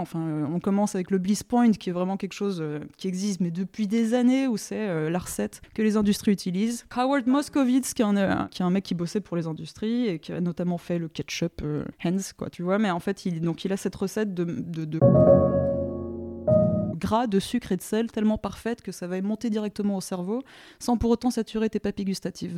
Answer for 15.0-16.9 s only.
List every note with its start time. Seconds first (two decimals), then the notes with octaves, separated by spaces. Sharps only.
15.01 F#1 F2 C#3 F3 C#5
15.14 D#5
15.27 C#5
16.47 A#1 G#2 D#3 D#5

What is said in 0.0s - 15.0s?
Enfin, euh, on commence avec le Bliss Point qui est vraiment quelque chose qui existe, mais depuis des années où c'est la recette que les industries utilisent. Howard Moskowitz, qui est, un, qui est un mec qui bossait pour les industries et qui a notamment fait le ketchup Hens, quoi, tu vois, mais en fait, il, donc, il a cette recette de, de